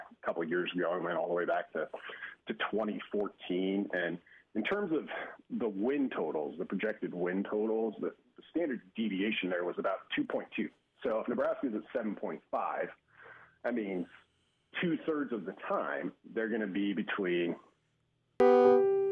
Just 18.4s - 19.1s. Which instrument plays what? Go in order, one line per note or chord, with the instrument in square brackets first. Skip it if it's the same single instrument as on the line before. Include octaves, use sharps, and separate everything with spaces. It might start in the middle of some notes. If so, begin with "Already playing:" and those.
Already playing: [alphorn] B3 [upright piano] G4
[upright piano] G4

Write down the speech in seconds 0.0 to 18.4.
couple of years ago. I went all the way back to to 2014, and in terms of the win totals, the projected win totals, the, the standard deviation there was about 2.2. So if Nebraska is at 7.5, that means two thirds of the time they're going to be between